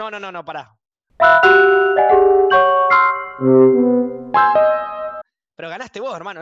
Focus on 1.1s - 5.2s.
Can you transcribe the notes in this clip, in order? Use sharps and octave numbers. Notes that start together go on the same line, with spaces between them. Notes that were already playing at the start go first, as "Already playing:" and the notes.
E5 F5 B5 E6 F#6
F#4 G4 F#5 E6 F#6 F7
D5 D#5 F#5 G#5
G4 G#4 F#5
C#5 F#5 C#6 G6 F#7
C6 E6 F6 C7
C3
B3
G#5 C6 E6 G6
D#5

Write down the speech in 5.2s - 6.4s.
Pero ganaste vos, hermano.